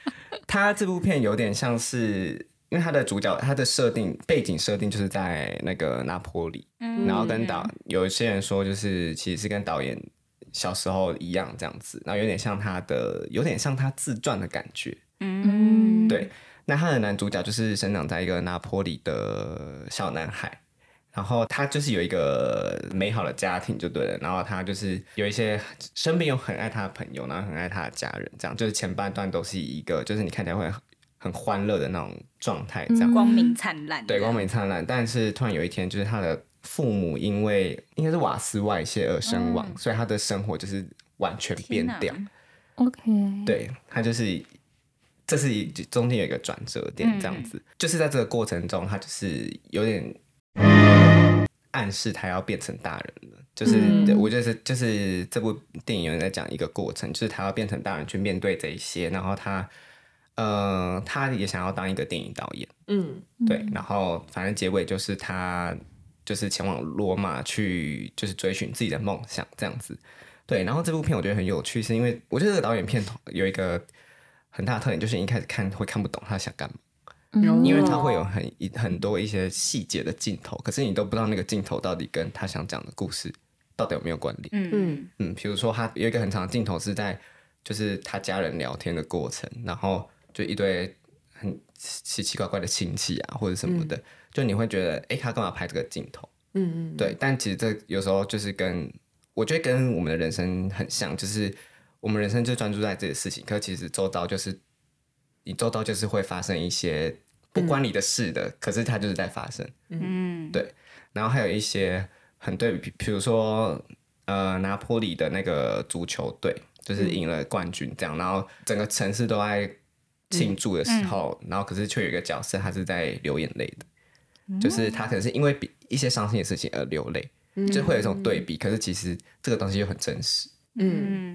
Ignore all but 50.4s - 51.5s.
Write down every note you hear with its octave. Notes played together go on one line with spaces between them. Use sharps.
G#2 E3 G3 D4 F4 D#5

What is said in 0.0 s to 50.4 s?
他这部片有点像是。因为他的主角，他的设定背景设定就是在那个拿坡里，嗯。然后跟导有一些人说，就是其实是跟导演小时候一样这样子，然后有点像他的，有点像他自传的感觉。嗯，对，那他的男主角就是生长在一个拿坡里的小男孩，然后他就是有一个美好的家庭就对了，然后他就是有一些身边有很爱他的朋友，然后很爱他的家人，这样就是前半段都是一个就是你看起来会很很欢乐的那种状态，这样。光明灿烂，对，光明灿烂。但是突然有一天，就是他的父母因为应该是瓦斯外泄而身亡，所以他的生活就是完全变掉。OK，对他就是，这是一中间有一个转折点，这样子，就是在这个过程中，他就是有点